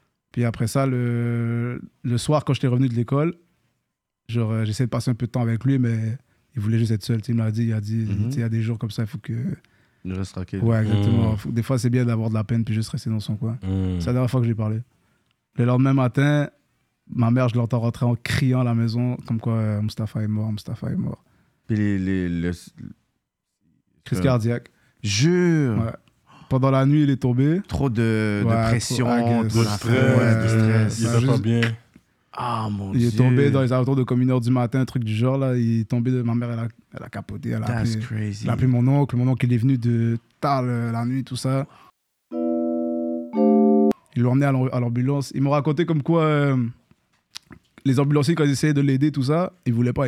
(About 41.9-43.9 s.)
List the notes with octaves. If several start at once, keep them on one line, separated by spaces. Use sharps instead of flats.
B3 E4 B4 D5 F5
A3 D4 G4 C5 F5